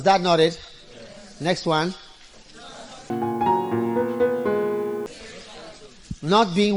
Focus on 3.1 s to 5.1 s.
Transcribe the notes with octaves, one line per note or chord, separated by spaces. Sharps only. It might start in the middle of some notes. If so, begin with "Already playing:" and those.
Already playing: A#2 C#3 F#5
A#2 G#5
G#5
F#3 A#5
A#2
B3
B3
G#3